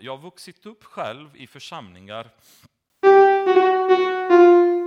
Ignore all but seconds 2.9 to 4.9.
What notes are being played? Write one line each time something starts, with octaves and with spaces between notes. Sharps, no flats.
G4
F#4
F#4
F4